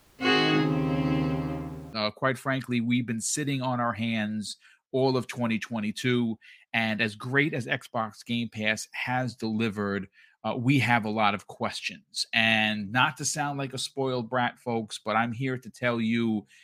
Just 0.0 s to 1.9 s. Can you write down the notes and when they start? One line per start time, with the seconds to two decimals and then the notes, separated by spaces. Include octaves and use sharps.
0.20 D#3 C4 F#4 G#4
0.58 D#2 C#3 C4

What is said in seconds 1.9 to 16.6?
Uh, quite frankly, we've been sitting on our hands all of 2022. And as great as Xbox Game Pass has delivered, uh, we have a lot of questions. And not to sound like a spoiled brat, folks, but I'm here to tell you